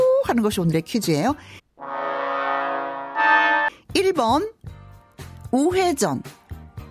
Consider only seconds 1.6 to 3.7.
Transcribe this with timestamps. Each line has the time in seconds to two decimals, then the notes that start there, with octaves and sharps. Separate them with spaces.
1.80 E2 C#3
3.17 G2 D4 D#4 A5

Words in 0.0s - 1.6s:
하는 것이 오늘의 퀴즈예요.